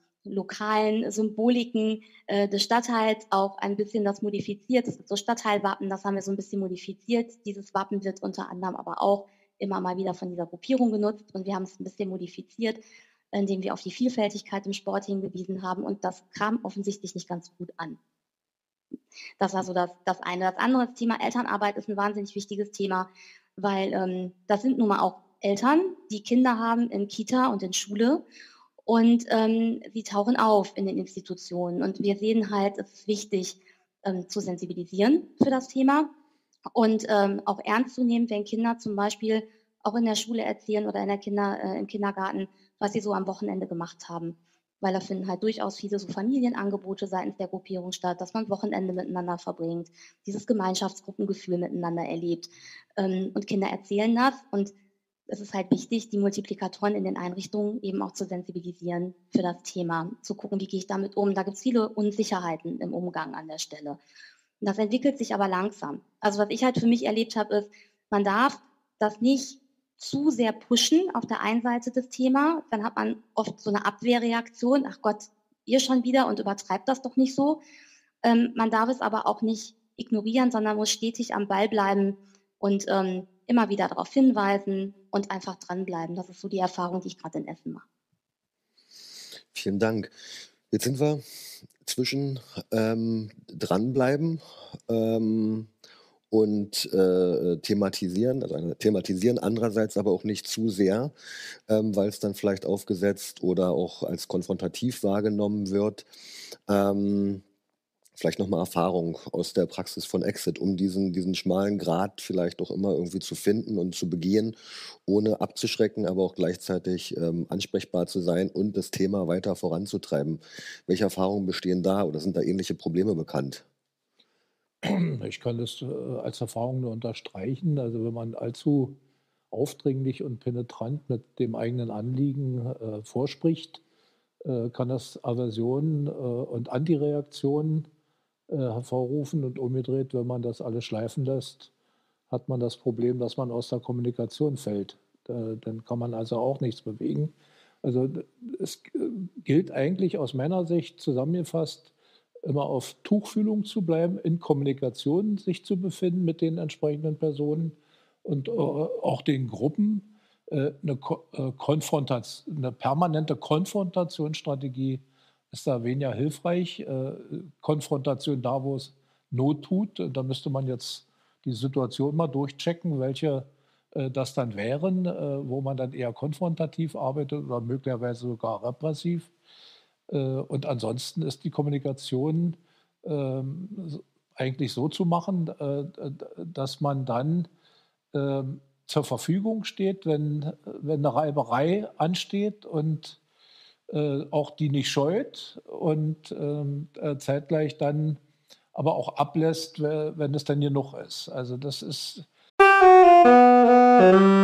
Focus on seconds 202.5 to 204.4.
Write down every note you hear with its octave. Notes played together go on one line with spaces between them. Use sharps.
G4
F#4
F4
B3
A#3
B3
F#3
G3